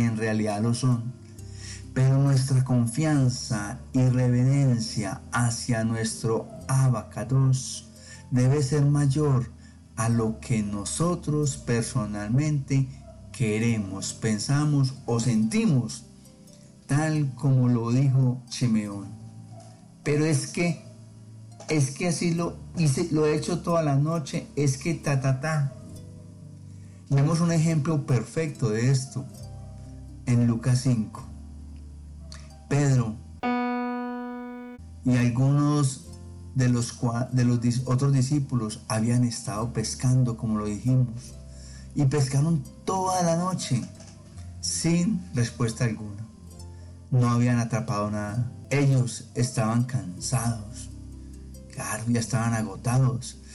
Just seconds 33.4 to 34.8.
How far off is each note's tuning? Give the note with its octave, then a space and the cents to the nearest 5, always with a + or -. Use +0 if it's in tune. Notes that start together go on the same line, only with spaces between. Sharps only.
B3 -15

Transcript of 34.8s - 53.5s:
y algunos de los, de los otros discípulos habían estado pescando, como lo dijimos, y pescaron toda la noche sin respuesta alguna. No habían atrapado nada. Ellos estaban cansados ya estaban agotados.